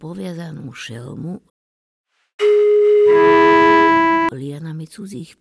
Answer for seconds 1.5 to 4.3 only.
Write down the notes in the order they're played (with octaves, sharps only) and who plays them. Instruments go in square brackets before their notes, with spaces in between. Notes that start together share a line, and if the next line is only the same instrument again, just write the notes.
[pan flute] G#4
[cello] E4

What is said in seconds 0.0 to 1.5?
poviazanú šelmu